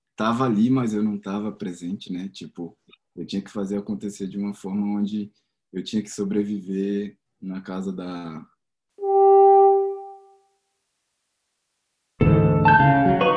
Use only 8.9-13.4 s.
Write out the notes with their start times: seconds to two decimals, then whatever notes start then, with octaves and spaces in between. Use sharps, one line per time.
9.01 G4
12.21 D2 G#2 E3 A4
12.65 A5 G6
12.80 C#3 F5
13.06 F#3
13.21 D#4 B4 C#6